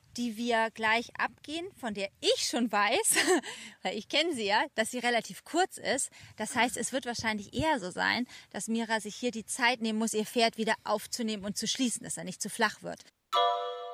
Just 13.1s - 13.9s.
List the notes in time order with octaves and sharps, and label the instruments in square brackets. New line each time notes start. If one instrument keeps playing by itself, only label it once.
[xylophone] B4 D5 F5 B5 D6 E6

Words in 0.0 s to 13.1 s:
die wir gleich abgehen, von der ich schon weiß, weil ich kenne sie ja, dass sie relativ kurz ist. Das heißt, es wird wahrscheinlich eher so sein, dass Mira sich hier die Zeit nehmen muss, ihr Pferd wieder aufzunehmen und zu schließen, dass er nicht zu flach wird.